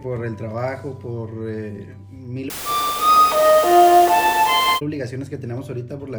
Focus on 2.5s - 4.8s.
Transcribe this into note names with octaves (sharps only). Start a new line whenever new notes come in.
D6
D#6
D#5
F4
A5
C6